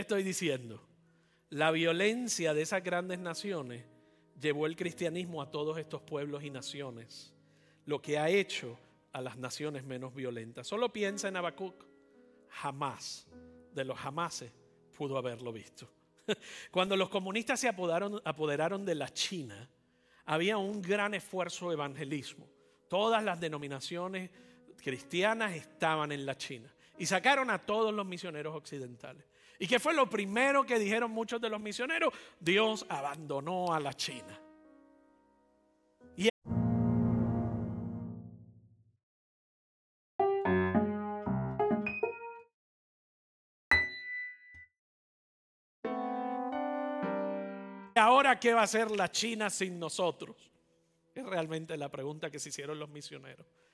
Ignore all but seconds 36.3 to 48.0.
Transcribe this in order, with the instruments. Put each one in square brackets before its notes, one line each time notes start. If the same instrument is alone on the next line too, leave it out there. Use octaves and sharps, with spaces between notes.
[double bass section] G#1 E2 A#2 F3 G#3 A#3
[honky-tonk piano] G4
F#2
G#3
C2
G#4
G#3
D#7
A#4
B6
[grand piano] A3 [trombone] B3 [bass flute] C4
[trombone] D4 [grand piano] F#5
[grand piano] G3 A#4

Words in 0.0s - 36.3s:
estoy diciendo? La violencia de esas grandes naciones llevó el cristianismo a todos estos pueblos y naciones, lo que ha hecho a las naciones menos violentas. Solo piensa en Habacuc, jamás de los jamases pudo haberlo visto. Cuando los comunistas se apoderaron de la China, había un gran esfuerzo de evangelismo. Todas las denominaciones cristianas estaban en la China y sacaron a todos los misioneros occidentales. ¿Y qué fue lo primero que dijeron muchos de los misioneros? Dios abandonó a la China. ¿Y